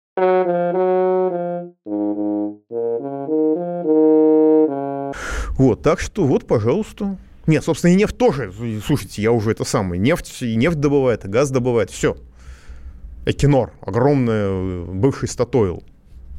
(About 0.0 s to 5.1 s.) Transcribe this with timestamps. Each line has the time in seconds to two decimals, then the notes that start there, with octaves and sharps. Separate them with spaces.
0.17 F#3
0.45 F3
0.74 F#3
1.31 F3
1.87 G#2
2.15 G#2
2.71 A#2
3.00 C#3
3.27 D#3
3.56 F3
3.84 D#3
4.68 C#3